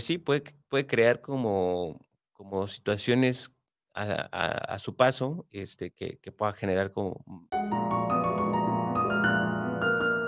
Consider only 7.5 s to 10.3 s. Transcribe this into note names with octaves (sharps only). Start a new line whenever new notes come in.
G#3 F#5
A#2 A#5
A#2 C#6
B3 D#6
C#6
G#3
C#6
A#2
A#5
A#2
B3
D#6
G#3
F6
A#2 F#6
A#2
B3
A#3 F6
A#3 F6